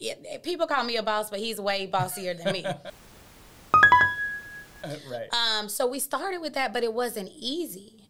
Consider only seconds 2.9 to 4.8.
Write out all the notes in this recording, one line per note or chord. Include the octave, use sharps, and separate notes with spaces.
D#6
G#6
B5
G#6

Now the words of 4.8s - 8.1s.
right. Um, so we started with that, but it wasn't easy.